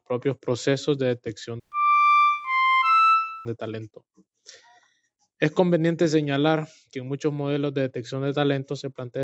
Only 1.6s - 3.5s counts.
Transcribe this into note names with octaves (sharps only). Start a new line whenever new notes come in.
D6
C6
E6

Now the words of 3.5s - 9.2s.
de talento. Es conveniente señalar que en muchos modelos de detección de talento se plantea